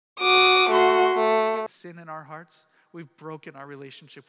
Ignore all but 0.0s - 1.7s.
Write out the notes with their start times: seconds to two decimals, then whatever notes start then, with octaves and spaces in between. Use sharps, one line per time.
0.21 F#4 D6 D#6
0.69 A3 F#4 C6
1.14 A3